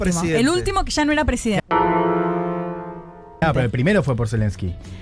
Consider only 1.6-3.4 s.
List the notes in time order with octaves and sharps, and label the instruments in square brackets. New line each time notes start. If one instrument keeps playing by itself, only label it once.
[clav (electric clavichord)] E3 [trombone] F3 [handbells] F4 G#4 A4 [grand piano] A5 A#5 F#6